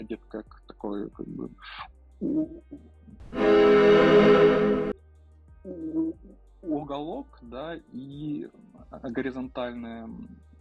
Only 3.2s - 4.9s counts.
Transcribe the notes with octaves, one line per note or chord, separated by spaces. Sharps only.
E3 G#3 C4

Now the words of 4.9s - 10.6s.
уголок, да, и горизонтальная